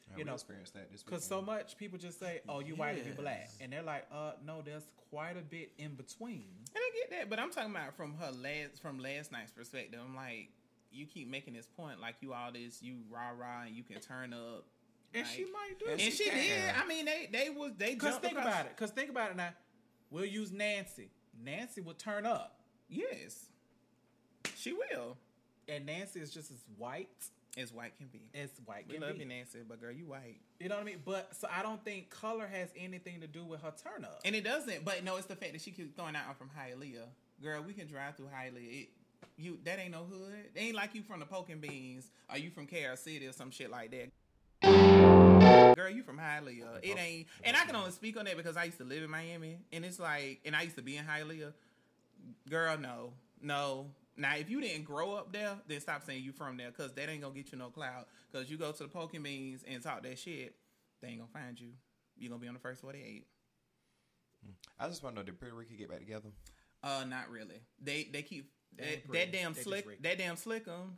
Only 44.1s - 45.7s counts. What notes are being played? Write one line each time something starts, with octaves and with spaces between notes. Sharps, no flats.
F#2 G4
F2
B2 A4 A#4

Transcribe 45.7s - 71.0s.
Girl, you from Hialeah. It ain't. And I can only speak on that because I used to live in Miami, and it's like, and I used to be in Hialeah. Girl, no, no. Now, if you didn't grow up there, then stop saying you from there because that ain't gonna get you no clout. Because you go to the Pork and Beans and talk that shit, they ain't gonna find you. You're gonna be on the first 48. I just want to know did Pretty Ricky get back together? Uh, not really. They they keep that, that damn They slick that damn slickum.